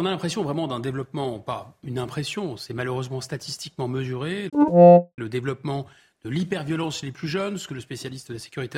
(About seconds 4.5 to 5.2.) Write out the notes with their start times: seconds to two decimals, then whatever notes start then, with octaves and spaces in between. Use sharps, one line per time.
4.55 D4
4.63 D#4
4.70 F3